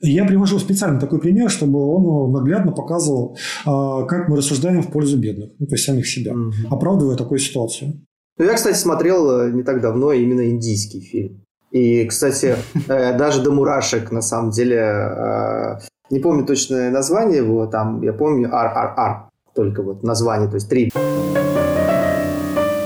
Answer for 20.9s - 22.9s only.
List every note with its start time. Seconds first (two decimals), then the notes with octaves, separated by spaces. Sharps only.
20.95 D3 C5
21.15 F#1
21.35 D3 C#5
21.56 F2 D5
21.75 F#1 D#5
21.88 E5
21.95 F2
22.01 D#5
22.15 D3
22.35 F#1
22.56 G#2 D5